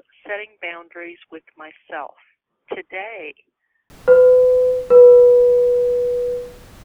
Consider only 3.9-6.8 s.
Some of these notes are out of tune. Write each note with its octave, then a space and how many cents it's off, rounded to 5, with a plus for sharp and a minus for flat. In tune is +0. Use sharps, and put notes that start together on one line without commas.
B4 +35
B4 -15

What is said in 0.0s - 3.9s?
setting boundaries with myself. Today,